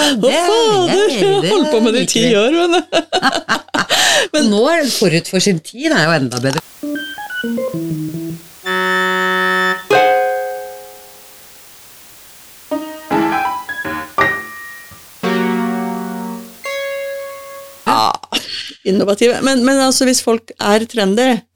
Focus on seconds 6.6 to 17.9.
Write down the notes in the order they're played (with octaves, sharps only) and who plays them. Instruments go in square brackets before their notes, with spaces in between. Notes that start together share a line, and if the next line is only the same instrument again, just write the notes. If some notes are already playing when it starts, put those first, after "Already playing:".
[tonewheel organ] D4
G6
G#5
F#6
A#3
C5
E3
D#3
E3
[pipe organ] F#3 A6
[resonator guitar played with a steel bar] G#4 C5 F#5
[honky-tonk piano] D#4
D2 E3 G#3 E4 G#4 A5
G5 G#5 E6
B5
G#6
D#2
[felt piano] D6 A#6
[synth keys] F#3 A#3 F#4 G4
C#5 C7